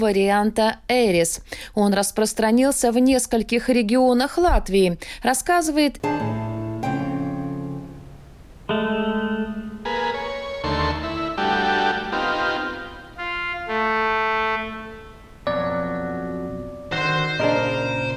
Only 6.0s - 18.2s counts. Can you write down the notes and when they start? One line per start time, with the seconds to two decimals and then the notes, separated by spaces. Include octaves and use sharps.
6.03 D#3 D4 G#4 C5 A5
6.20 A2
6.83 F2 C#3 C4 G5
8.69 G#3 A3
9.85 A#3 G#4 B4
10.14 C#5
10.64 D#2 D3 A3 C6 C#6
11.03 E4
11.38 G3 A3 D4 F#4 G4
12.12 B3 C4 D#4 F4 G4
13.17 F4
13.68 A3
15.47 F2 B2 F#3 D5
16.92 D3 D#3 F#4 C5 C6
17.39 A#2 C#3 D4 G#4 A#4 D#5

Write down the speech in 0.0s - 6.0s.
варианта Эрис. Он распространился в нескольких регионах Латвии, рассказывает